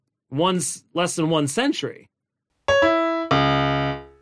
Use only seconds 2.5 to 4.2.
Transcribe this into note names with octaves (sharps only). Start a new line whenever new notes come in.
C#5
E4
C#2